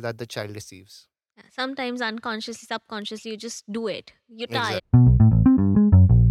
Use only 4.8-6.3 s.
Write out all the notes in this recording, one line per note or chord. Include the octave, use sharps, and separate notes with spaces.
B2
B1
A2
A1
C4
G2
G#3
F#2
A#1